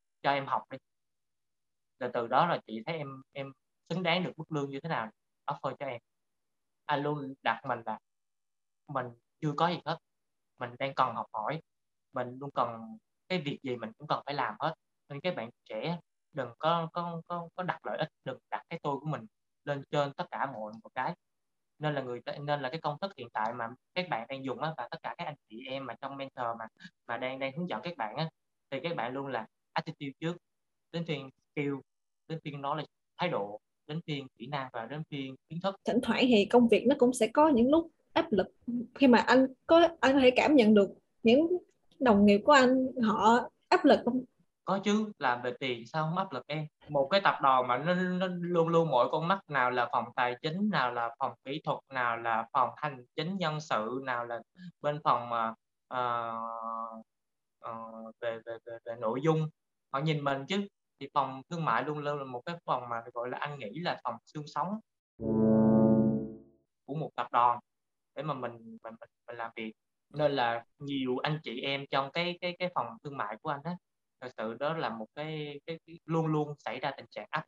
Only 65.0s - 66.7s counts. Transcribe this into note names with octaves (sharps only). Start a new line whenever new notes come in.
C#2 A2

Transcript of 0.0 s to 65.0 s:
cho em học đi. Rồi từ đó là chị thấy em em xứng đáng được mức lương như thế nào offer cho em. Anh luôn đặt mình là mình chưa có gì hết mình đang cần học hỏi mình luôn cần cái việc gì mình cũng cần phải làm hết. Nên các bạn trẻ đừng có có có, có đặt lợi ích đừng đặt cái tôi của mình lên trên tất cả mọi một cái. Nên là người nên là cái công thức hiện tại mà các bạn đang dùng á, và tất cả các anh chị em mà trong mentor mà mà đang đang hướng dẫn các bạn á, thì các bạn luôn là attitude trước, đến phiên skill, đến phiên nó là thái độ, đến phiên kỹ năng và đến phiên kiến thức. Thỉnh thoảng thì công việc nó cũng sẽ có những lúc áp lực. Khi mà anh có anh có thể cảm nhận được những đồng nghiệp của anh họ áp lực không? Có chứ làm về tiền sao không áp lực em? Một cái tập đoàn mà nó, nó luôn luôn mỗi con mắt nào là phòng tài chính nào là phòng kỹ thuật nào là phòng hành chính nhân sự nào là bên phòng mà uh, uh, về, về về về nội dung họ nhìn mình chứ. Thì phòng thương mại luôn luôn là một cái phòng mà gọi là anh nghĩ là phòng xương sống